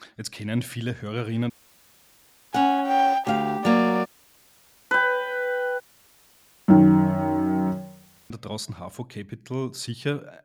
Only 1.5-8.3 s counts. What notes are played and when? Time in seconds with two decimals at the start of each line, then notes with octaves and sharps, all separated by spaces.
2.54 C#4 F#5 G#5
2.86 G5
3.27 D2 G4 F5
3.65 F#3 A#3 D5
4.91 B4 G5
6.68 F#2 D#3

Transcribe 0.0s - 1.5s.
Jetzt kennen viele Hörerinnen